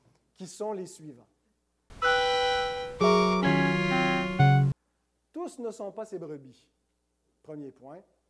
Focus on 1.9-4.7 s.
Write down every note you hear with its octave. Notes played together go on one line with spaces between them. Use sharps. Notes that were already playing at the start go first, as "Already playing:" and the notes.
B4 G5 E6 F#6
F#3 G#4 A#4 E5 C#6 D6
D#3 C#4 F4 C#5 G#6 B6
C4
C#3 F#5